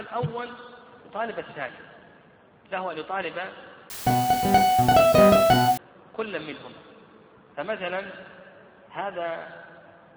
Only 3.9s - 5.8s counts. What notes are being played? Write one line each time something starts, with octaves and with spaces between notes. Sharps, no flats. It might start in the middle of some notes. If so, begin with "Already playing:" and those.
B2 F#5
F#5
G3 B3
F#5
B2
F#5
E5
G3 B3 D#5
E5
B2 F#5